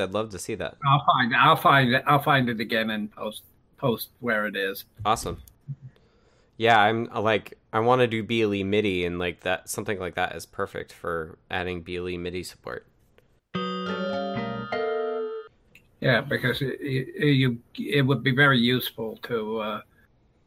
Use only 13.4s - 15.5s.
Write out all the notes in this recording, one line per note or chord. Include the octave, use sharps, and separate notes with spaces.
F#3 B4 D#6 G6 G7
G3 A3 C#4 F6 A6
G3 C#4 F5
B1 A3 A#4
B3 A4 A#4 D#5 F5